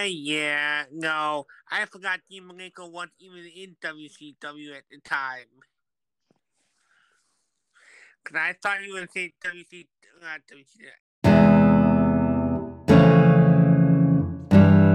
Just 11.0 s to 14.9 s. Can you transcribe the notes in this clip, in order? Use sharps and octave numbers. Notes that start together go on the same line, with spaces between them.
E2 C3 E3 G#3
F2 C#3 E3 A3 C#4
G2 E3 G3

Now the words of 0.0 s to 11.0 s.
yeah. No, I forgot Dean Malenko wasn't even in WCW at the time. Because I thought you would say WC, not WC,